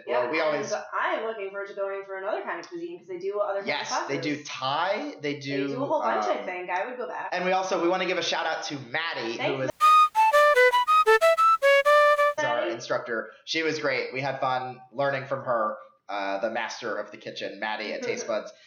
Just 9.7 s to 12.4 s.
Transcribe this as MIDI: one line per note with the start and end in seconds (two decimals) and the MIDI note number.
9.81 10.04 87
10.16 10.32 81
10.33 10.53 74
10.55 10.70 71
10.72 10.83 83
10.87 11.01 87
11.06 11.16 69
11.21 11.33 76
11.38 11.54 88
11.62 11.80 73
11.85 12.16 74
12.17 12.29 74